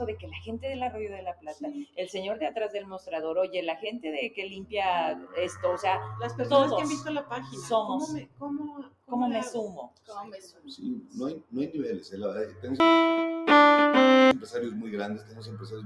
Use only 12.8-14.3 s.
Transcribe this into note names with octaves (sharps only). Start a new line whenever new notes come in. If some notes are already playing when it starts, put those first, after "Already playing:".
Already playing: E4
D4
C4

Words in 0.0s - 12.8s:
de que la gente del Arroyo de la Plata, el señor de atrás del mostrador, oye, la gente de que limpia esto, o sea, las personas que han visto la página, somos. ¿Cómo me, cómo, cómo me sumo? ¿Cómo me sumo? Sí, no hay, no hay niveles. ¿eh? tenemos